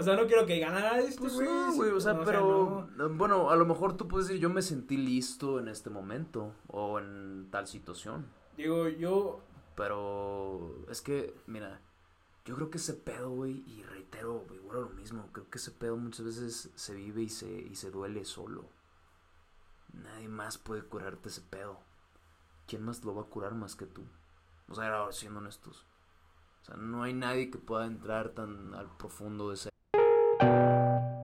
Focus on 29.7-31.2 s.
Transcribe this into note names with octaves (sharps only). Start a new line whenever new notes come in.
G#4 A#4
B2 D5 G5